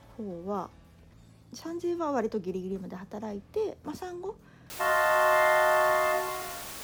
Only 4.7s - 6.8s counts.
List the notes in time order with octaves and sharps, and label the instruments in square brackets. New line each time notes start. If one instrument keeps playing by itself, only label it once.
[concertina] F#4 D#5 F5 A5 C6